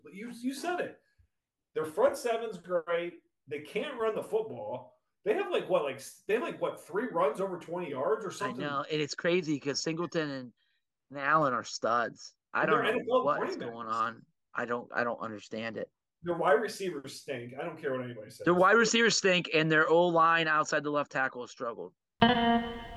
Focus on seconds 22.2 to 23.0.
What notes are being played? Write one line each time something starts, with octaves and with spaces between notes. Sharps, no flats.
A#3
B3
A#3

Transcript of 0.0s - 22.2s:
But you you said it. Their front seven's great. They can't run the football. They have like what, like they have like what three runs over twenty yards or something. I know, and it's crazy because Singleton and, and Allen are studs. I don't know what is going on. I don't. I don't understand it. Their wide receivers stink. I don't care what anybody says. Their wide receivers stink, and their O line outside the left tackle has struggled.